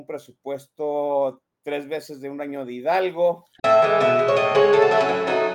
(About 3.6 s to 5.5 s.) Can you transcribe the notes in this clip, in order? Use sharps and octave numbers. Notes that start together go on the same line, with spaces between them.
A2 E5
E3 G#3
B2 E5
G#3
C#5
A2 D#5
G#3 C#5
A2 A4
F#4
F#3 A3 E4
C#4
A2
F#3 A3 D#4